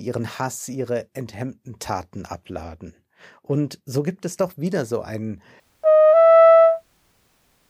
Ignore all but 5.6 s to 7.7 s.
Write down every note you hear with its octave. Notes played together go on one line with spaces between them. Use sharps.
D#5
E5